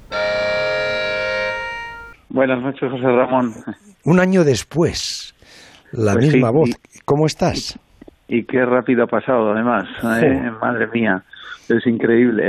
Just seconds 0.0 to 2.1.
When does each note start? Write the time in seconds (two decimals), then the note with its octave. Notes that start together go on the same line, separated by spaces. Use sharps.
0.12 A#4 C5 D#5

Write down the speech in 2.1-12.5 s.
Buenas noches, José Ramón. Un año después, la pues misma voz. ¿Cómo estás? Y, qué rápido ha pasado, además. ¿eh? Madre mía, es increíble.